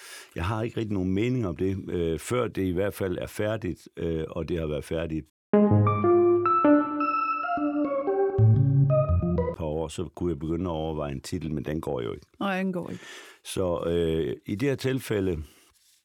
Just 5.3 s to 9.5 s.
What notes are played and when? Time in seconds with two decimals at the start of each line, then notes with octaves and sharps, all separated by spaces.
5.53 G#3
5.71 G#2
5.87 D6
6.04 F4
6.46 E6
6.65 D4
7.00 E6
7.43 F5
7.57 D4
7.85 C#5
8.07 G4
8.38 A2
8.56 C#3
8.90 D#5
9.09 F2
9.22 F3
9.38 B4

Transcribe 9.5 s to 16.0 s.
par år, så kunne jeg begynde at overveje en titel, men den går jo ikke. Nej, den går ikke. Så øh, i det her tilfælde,